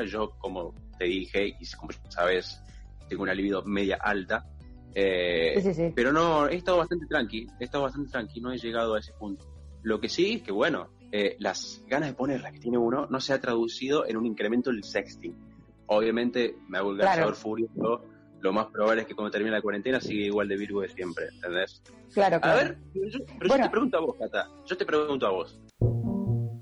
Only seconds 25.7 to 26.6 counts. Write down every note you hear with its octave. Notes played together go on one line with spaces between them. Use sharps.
A#2
G3 A#3
A#2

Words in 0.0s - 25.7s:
Yo, como te dije, y como sabes, tengo una libido media alta. Eh, sí, sí, Pero no, he estado bastante tranqui, he estado bastante tranqui, no he llegado a ese punto. Lo que sí, que bueno, eh, las ganas de ponerla que tiene uno no se ha traducido en un incremento del sexting. Obviamente me hago el claro. furioso lo más probable es que cuando termine la cuarentena siga igual de Virgo de siempre, ¿entendés? Claro, claro. A ver, yo, pero yo te pregunto a vos, Cata, yo te pregunto a vos,